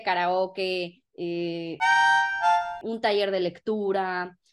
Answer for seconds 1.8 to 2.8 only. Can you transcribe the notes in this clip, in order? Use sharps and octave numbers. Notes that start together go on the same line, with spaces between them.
G5 A#5
F5 A5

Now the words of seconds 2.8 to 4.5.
un taller de lectura,